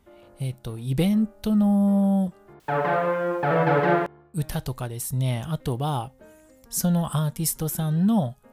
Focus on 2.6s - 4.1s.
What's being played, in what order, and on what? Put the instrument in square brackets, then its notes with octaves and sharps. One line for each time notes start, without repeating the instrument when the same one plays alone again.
[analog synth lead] D3
F3
D3
E3
D3
F3